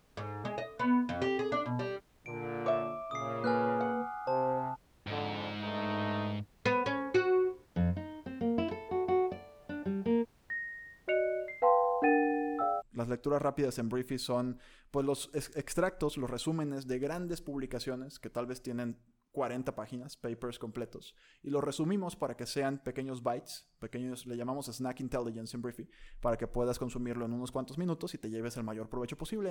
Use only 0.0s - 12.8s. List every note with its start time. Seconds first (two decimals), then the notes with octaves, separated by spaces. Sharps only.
0.17 G#2
0.45 G#3
0.58 D#5
0.79 B3
1.09 F2
1.22 G4
1.39 G#4
1.52 D4
1.66 B2
1.79 G3
2.26 A#2 D3 D7
2.66 C#5 E5 D6
3.11 A#2 C#3 D#6 C7
3.44 A#3 B4 G#5 F6 F#6
3.81 F#5
4.27 C3 C5 A5
5.07 F2 G#2 D3
5.61 G2 A3 D#4
6.66 B3
6.86 C#4
7.14 F#4
7.76 F2
7.97 D#4
8.26 C4
8.41 A#3
8.58 E4
8.71 A4
8.91 F#4
9.08 F#4
9.32 D5
9.69 D4
9.86 G3
10.06 A#3
10.50 A#6
11.08 F#4 D5 D#5 F#6 C#7 F7
11.48 C7
11.62 B4 F5 G5 A5 C6
12.02 D4 A#4 F#5 G5 A6 D#7
12.59 G#4 D5 F5 G5 E6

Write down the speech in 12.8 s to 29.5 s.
Las lecturas rápidas en Briefy son pues los extractos, los resúmenes de grandes publicaciones que tal vez tienen 40 páginas, papers completos, y los resumimos para que sean pequeños bytes, pequeños, le llamamos Snack Intelligence en Briefy, para que puedas consumirlo en unos cuantos minutos y te lleves el mayor provecho posible.